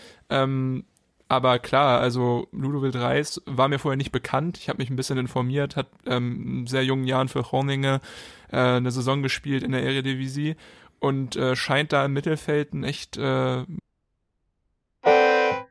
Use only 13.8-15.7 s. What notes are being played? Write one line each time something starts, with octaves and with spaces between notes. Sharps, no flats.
C4 A4 B4 D5 F#5 G5